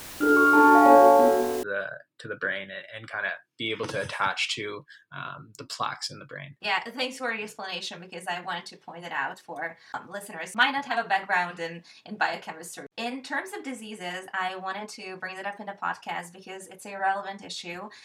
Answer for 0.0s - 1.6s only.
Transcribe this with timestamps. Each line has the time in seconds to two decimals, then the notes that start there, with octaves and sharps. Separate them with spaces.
0.20 D4 F#4 A4 F6
0.36 C#6 F6
0.53 D4 F#4 A4 A5 C#6
0.64 A5 C#6
0.75 F5 G#5
0.86 B3 F#4 A4 C#5
1.19 B3 F#4 A4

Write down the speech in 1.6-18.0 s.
the to the brain and, and kind of be able to attach to um, the plaques in the brain. Yeah, thanks for the explanation because I wanted to point it out for um, listeners might not have a background in, in biochemistry. In terms of diseases, I wanted to bring it up in the podcast because it's a relevant issue.